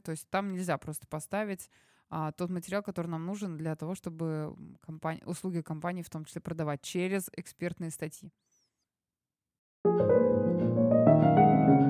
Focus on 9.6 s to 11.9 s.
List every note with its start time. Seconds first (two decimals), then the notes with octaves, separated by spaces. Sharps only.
9.85 F3 G#4
10.00 G#2 C5
10.09 B4
10.15 A#3 C5
10.31 G#2
10.46 F3
10.61 A#2
10.76 A#3 C#5
10.91 A#2 D#5
11.07 D#3 E5
11.22 F#2 F5
11.37 G#3 F#5
11.53 C4
11.68 C#3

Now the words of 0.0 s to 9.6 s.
То есть там нельзя просто поставить а, тот материал, который нам нужен для того, чтобы компания, услуги компании в том числе продавать через экспертные статьи.